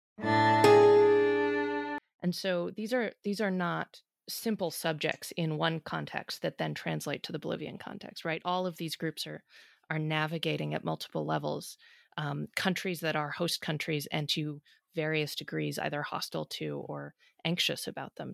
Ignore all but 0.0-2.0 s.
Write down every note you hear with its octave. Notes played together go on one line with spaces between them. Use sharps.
A2 D4 A6
G#4
D4